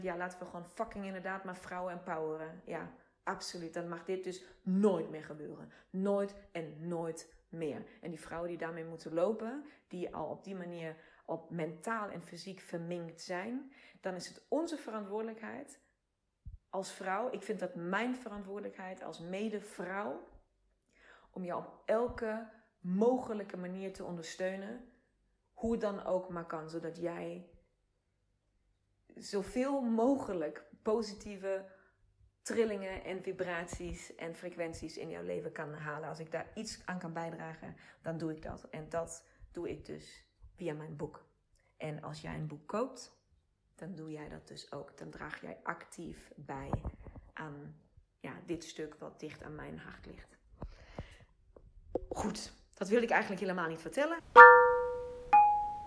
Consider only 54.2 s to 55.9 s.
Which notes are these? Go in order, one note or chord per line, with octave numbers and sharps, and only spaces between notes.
B4 A#5 D6 F6 G6 A6
G#5